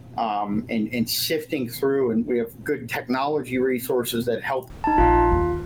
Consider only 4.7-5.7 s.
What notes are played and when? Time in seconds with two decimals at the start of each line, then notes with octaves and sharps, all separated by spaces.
4.84 D#4 A5
4.98 A#1 F4 F5
5.32 D#2